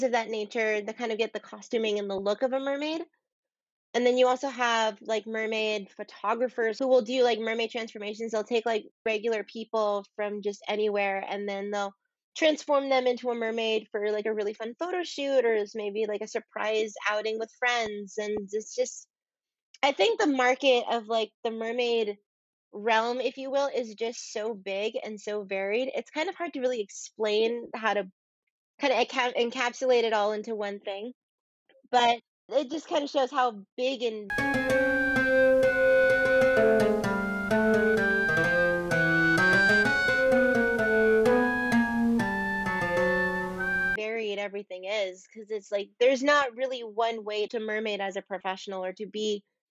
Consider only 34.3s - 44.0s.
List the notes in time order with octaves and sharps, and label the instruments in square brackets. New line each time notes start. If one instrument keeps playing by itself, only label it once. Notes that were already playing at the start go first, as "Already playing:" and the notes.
Already playing: [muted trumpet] G#5
[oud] C#4
C4
[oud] C#4 [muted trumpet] G5
[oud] C4
[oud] C4 [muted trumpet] F#5
[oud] C4
C4
C4
A3
G#3
[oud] G3 [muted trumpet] F5
[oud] A3 [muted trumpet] F#5
[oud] G#3
[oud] G3 [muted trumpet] G5
[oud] D#3
E3
F3
[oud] E3 [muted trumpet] F#5
[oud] F#3 [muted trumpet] G5
[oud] G3
G#3
[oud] C#4 [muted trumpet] F#5
[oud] C4
[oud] B3 [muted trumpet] F#5
[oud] A#3
[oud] A3 [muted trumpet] F#5
[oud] B3 [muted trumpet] G#5
[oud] A#3
[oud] G3 [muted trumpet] A5
[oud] F#3 [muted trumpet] A5
[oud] F3
F#3
[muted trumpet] G5